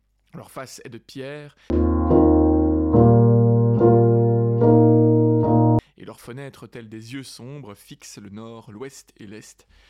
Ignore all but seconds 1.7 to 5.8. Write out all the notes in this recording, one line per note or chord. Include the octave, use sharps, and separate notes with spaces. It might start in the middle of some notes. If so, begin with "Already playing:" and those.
Already playing: D#2 D#3 C4 F4
D#2 D#3 C4 F4
A#2 G3 A#3 F4
A#2 G3 A#3 F4
A#2 A#3 D#4
A#2 A#3 D#4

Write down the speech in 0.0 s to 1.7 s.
Leur face est de pierre,